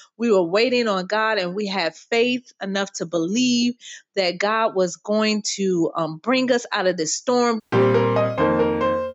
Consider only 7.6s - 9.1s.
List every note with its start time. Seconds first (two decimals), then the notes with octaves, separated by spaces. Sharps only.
7.72 A#2 G3 C4 G4
7.94 A#4
8.16 D#5
8.38 F2 D#3 A#3 C5
8.59 A#4
8.81 C5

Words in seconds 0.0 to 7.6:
We were waiting on God and we had faith enough to believe that God was going to um, bring us out of this storm.